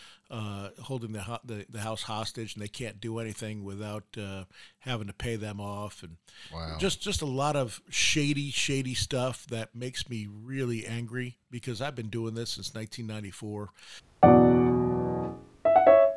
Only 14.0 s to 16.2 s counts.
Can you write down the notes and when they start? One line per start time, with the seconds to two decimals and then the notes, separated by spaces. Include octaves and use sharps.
14.23 F#1 E2 B2 F#3 D5 F#5
15.65 E5
15.76 F#5
15.87 C#5 E5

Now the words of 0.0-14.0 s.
uh, holding the, ho- the the house hostage, and they can't do anything without uh, having to pay them off, and Wow. just just a lot of shady shady stuff that makes me really angry because I've been doing this since 1994,